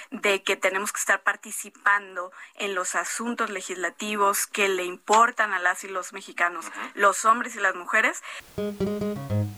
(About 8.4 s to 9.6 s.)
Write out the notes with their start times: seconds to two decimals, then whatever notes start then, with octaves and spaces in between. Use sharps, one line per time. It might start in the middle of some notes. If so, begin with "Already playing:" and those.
8.58 G#3
8.80 G3
8.86 G#3
9.01 G#3
9.16 C#3
9.30 G#2